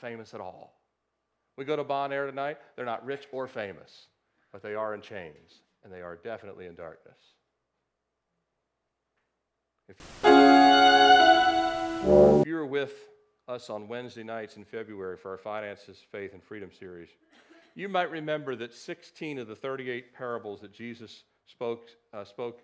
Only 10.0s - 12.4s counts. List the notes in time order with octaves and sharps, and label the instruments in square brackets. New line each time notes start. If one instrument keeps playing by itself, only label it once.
[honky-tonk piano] C#4 F4 G#4 [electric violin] F#5
[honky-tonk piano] E4
[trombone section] D2 G3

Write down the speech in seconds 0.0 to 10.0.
famous at all. We go to Bon Air tonight, they're not rich or famous, but they are in chains, and they are definitely in darkness. If